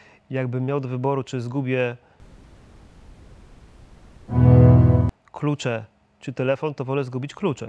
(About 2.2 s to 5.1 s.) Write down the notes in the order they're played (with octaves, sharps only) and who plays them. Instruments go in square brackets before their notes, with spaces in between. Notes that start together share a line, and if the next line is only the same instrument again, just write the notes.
[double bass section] E2 G#2 B2 E3 B3